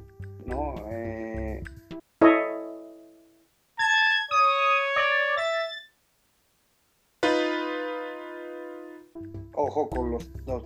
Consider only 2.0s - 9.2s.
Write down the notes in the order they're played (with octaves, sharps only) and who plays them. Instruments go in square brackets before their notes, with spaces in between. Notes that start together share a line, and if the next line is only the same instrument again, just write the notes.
[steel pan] E4 A4 C#5 D#5
[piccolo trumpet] A5 [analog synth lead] G#6
[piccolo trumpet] C#5 [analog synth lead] D#6
[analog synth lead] D5
[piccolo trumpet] E5 [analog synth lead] A6
[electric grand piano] D#4 F4 B4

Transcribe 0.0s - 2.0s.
¿No? Eh,